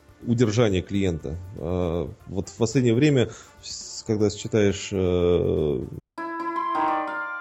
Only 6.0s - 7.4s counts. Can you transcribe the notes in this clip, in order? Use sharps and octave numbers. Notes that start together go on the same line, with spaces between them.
E4
E4
C6
D#3
D5
F5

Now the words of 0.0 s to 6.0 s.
удержания клиента. А, вот в последнее время когда читаешь э,